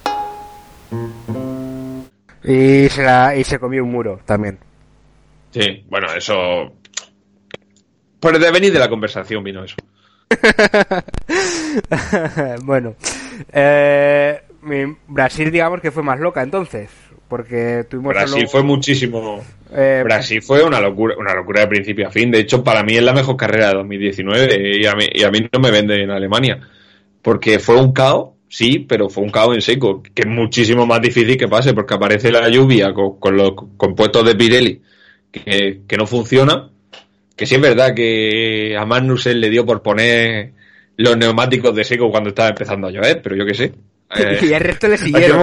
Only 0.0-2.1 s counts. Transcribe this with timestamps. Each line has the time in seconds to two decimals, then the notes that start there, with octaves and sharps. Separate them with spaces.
0.06 G#4
0.91 A#2
1.28 A#2
1.34 C3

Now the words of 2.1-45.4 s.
y, se la- y se comió un muro también. Sí, bueno, eso por devenir de la conversación vino eso. bueno, eh, Brasil digamos que fue más loca entonces, porque tuvimos Brasil solo- fue muchísimo. Eh, Brasil fue una locura, una locura de principio a fin. De hecho, para mí es la mejor carrera de 2019 y a mí, y a mí no me vende en Alemania. Porque fue un caos, sí, pero fue un caos en seco, que es muchísimo más difícil que pase, porque aparece la lluvia con, los compuestos de Pirelli que, no funcionan. Que sí es verdad que a Magnussen le dio por poner los neumáticos de seco cuando estaba empezando a llover, pero yo qué sé. Eh, y el resto le ¿A qué siguieron.